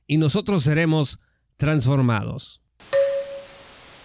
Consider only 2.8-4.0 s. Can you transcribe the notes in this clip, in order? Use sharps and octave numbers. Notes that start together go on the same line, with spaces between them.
C#5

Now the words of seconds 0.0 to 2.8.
y nosotros seremos transformados.